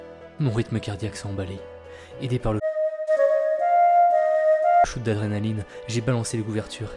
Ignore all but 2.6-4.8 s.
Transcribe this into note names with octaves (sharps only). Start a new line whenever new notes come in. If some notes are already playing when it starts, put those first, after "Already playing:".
Already playing: D#5
D#5
C#5
D#5
F5
D#5
F5